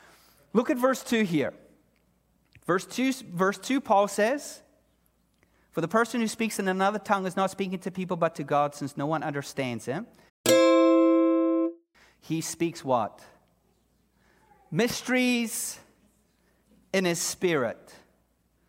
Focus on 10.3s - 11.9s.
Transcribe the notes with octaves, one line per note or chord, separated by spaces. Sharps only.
E4 C5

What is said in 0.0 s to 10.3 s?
Look at verse 2 here. Verse 2, verse 2, Paul says, For the person who speaks in another tongue is not speaking to people but to God, since no one understands him.